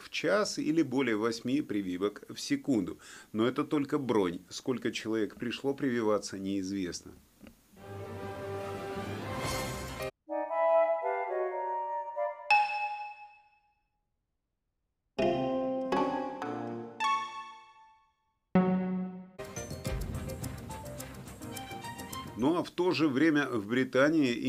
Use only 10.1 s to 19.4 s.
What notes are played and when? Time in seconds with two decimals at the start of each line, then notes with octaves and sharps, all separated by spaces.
10.29 D#4 D5 F#5 G#5
10.48 E5 G#5 B5
11.02 G4 B4 F5 A5
11.28 F#4 C#5 D#5
11.51 D5 A#5
12.16 D5 F5 B5
12.51 G#5
15.19 C3 C4 F4
15.92 C#4 D4 F#4
16.42 A#2 D3
17.00 A5 C#6
18.55 F#3